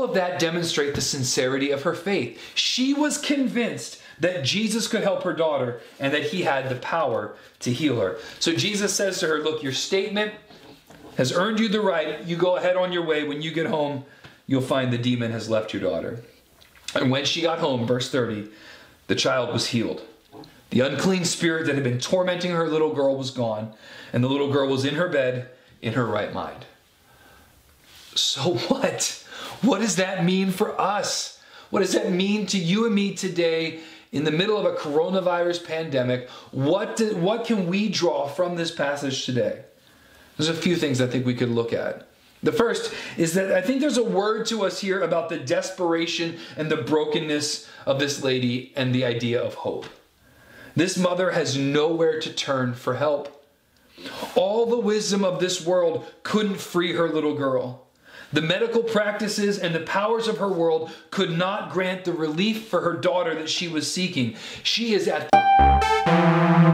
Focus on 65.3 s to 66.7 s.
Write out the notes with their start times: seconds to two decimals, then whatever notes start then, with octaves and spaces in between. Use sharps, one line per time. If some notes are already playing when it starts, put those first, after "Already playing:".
65.33 G5
65.59 C#2
65.81 A4
66.06 E3 F3